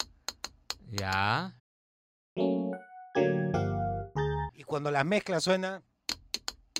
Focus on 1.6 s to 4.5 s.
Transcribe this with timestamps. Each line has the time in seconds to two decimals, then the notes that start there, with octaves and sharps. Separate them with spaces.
2.37 F#3 A3 A#3 C#4
2.73 F#5
3.15 A2 D3 F#3 A#3 G4 G#6
3.54 G1 F3 A#3 G4 F5 F#5
4.15 D2 G#4 A#5 G6 A6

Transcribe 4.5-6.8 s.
Y cuando las mezclas suena.